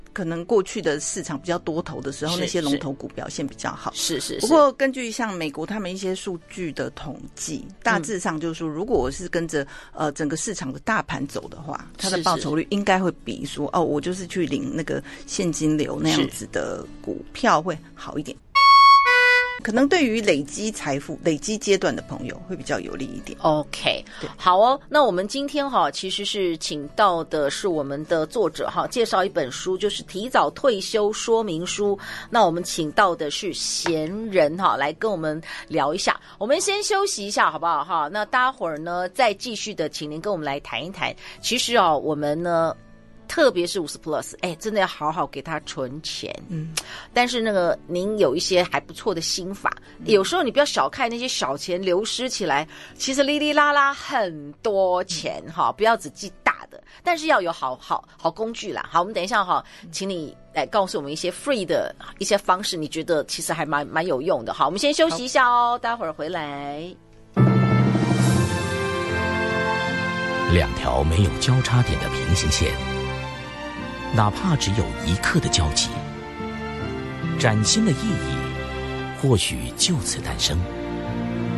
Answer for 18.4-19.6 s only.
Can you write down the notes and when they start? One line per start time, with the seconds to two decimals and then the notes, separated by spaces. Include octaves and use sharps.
18.55 C#6
19.06 B4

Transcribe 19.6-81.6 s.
可能对于累积财富、累积阶段的朋友会比较有利一点。OK，对，好哦。那我们今天哈其实是请到的是我们的作者哈，介绍一本书，就是提早退休。说明书，那我们请到的是闲人哈，来跟我们聊一下。我们先休息一下，好不好哈？那待会儿呢，再继续的，请您跟我们来谈一谈。其实哦，我们呢，特别是五十 plus，哎，真的要好好给他存钱。嗯，但是那个您有一些还不错的心法，有时候你不要小看那些小钱流失起来，其实哩哩啦啦很多钱哈，不要只记大的，但是要有好好好工具啦。好，我们等一下哈，请你。来告诉我们一些 free 的一些方式，你觉得其实还蛮蛮有用的。好，我们先休息一下哦，待会儿回来。两条没有交叉点的平行线，哪怕只有一刻的交集，崭新的意义或许就此诞生。